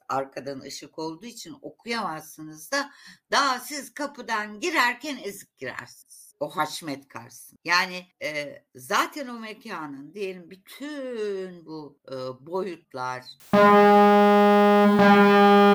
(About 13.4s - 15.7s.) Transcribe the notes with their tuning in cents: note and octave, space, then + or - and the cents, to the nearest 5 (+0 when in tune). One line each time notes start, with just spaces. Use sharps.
G#3 -20
G#3 -45